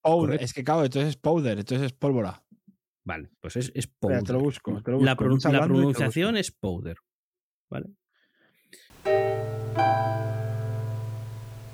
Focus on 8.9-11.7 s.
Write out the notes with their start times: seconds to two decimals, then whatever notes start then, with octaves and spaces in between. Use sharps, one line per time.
9.05 A2 C3 G4 A4 D#5
9.75 E4 G5